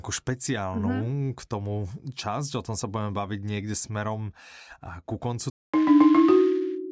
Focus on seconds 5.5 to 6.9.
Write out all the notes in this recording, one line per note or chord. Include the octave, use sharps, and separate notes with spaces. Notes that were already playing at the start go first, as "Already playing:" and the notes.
D#4
D4
D#4
E4
F#4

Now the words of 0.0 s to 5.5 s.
nejakú špeciálnu mm-hmm. k tomu časť, o tom sa budeme baviť niekde smerom ku koncu